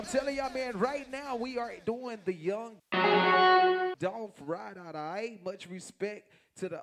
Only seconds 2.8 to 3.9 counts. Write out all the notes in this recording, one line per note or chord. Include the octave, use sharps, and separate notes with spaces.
F#3
G#4
F#3
F#4